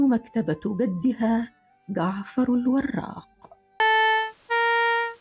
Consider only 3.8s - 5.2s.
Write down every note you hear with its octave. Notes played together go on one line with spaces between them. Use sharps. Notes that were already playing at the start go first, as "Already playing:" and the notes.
Already playing: A4
A#4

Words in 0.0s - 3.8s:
مكتبة جدها جعفر الوراق.